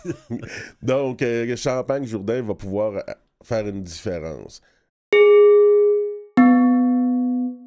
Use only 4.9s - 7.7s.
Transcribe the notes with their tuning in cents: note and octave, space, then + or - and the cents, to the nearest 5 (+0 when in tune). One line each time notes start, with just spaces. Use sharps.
G#4 -10
B3 +20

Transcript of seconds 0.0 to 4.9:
Donc, euh, Champagne-Jourdain va pouvoir faire une différence.